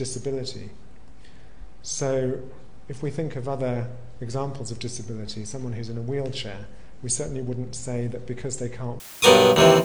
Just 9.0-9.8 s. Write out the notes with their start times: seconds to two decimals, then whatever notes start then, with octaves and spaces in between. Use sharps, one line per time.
9.22 B1 G2 B3 A#4 D6 D#6
9.56 D#2 C3 E3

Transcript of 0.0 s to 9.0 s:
disability. So, if we think of other examples of disability, someone who's in a wheelchair, we certainly wouldn't say that because they can't